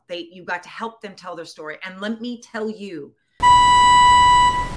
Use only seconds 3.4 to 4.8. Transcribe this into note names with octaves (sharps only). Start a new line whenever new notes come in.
B5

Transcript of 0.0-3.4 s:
They you got to help them tell their story. And let me tell you